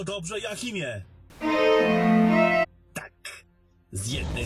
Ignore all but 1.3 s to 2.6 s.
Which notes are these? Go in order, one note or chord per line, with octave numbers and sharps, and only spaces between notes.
D#4 A4 C5 D#5
F3 A3 B3
D#4 F4 E5